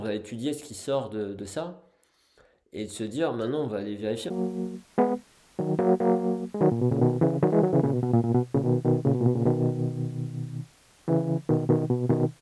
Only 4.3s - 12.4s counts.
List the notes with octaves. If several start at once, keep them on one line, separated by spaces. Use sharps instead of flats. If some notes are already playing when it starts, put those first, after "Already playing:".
Already playing: F#3 A#3
G#3 B3
D#3 F#3
F#3 A#3
F#3 A#3
G#3
D#3 F#3
A#2
B2
A#2 C#3
B2 D#3
C#3 E3
D#3 F#3
E3 G#3
D#3 F#3
C#3 E3
A#2 C#3
B2
B2
A#2
A#2
B2
A#2 C#3
B2 D#3
B2 D#3
A#2 C#3
B2
A#2
B2
A#2 C#3
B2 D#3
C#3 E3
B2 D#3
B2 D#3
B2
B2 D#3